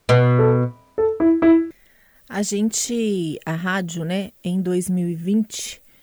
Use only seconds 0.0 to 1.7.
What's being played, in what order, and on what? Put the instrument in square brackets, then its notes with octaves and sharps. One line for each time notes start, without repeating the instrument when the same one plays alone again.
[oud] B2 [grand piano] B4
[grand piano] A4
A4
E4
E4